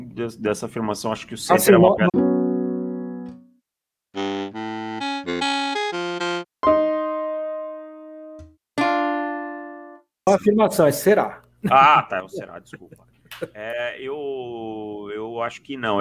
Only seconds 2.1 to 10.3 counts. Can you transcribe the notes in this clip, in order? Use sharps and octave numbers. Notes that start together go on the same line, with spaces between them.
F#3 B3 C#4
G2
A2
C#4
F2
C#4
G#4
F3
F3
D#4 C6
D4 F4